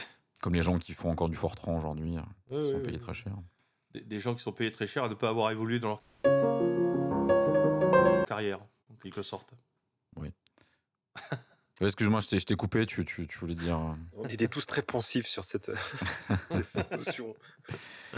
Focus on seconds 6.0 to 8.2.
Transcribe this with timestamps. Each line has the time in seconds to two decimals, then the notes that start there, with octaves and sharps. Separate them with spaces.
6.24 C#3 C#5
6.42 A#3
6.60 F3
6.77 F3
6.94 C#3
7.11 C#2
7.29 C#2 C#5
7.47 D#3
7.54 C#5
7.64 D#3
7.81 F#3 C#5
7.93 C5
7.98 C#2
8.05 C#5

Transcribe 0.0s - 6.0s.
comme les gens qui font encore du Fortran aujourd'hui euh, ouais, qui sont payés très cher des, des gens qui sont payés très cher à ne pas avoir évolué dans leur